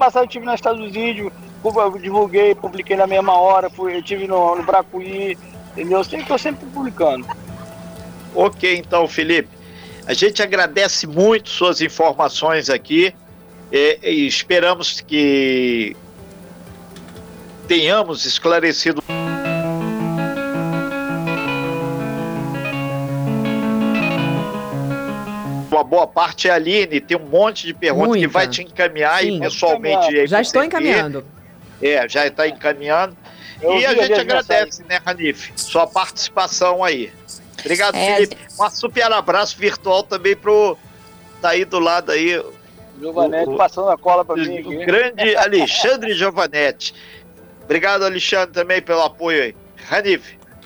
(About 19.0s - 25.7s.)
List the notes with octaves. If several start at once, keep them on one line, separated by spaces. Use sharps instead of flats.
E3 C#5
C#4
E3 E5
E3
A3
E3
C#4
C#4
E3
C#4
C#4
E3
C#4 B4
A4
C#3 B4
E3
C#3
A3
E3
C#3
C#4
D#5
C#3 C#5
C#3
C#3
A3
C#4 C#5
A3
C#4
E5
E3 D#5
C#5
C#3 B4
G#3
G#3
C#3
C#4
G#3
G#3
C#3